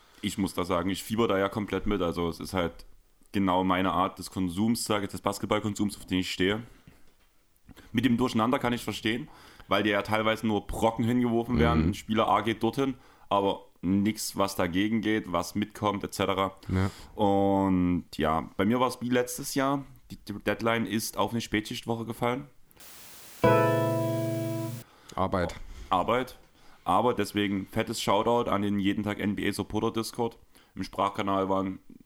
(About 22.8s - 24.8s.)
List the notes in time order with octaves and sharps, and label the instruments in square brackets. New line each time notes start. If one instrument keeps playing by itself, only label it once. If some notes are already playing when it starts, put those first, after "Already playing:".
[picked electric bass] A#2 C#3 [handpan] G#3 C5 [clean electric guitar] E4 [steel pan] A4 B4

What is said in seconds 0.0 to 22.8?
ich muss da sagen, ich fieber da ja komplett mit. Also es ist halt genau meine Art des Konsums, sage ich, des Basketballkonsums, auf den ich stehe. Mit dem Durcheinander kann ich verstehen, weil dir ja teilweise nur Brocken hingeworfen werden. Ein Spieler A geht dorthin, aber nichts, was dagegen geht, was mitkommt, etc. Ja. Und ja, bei mir war es wie letztes Jahr. Die Deadline ist auf eine Spätschichtwoche gefallen.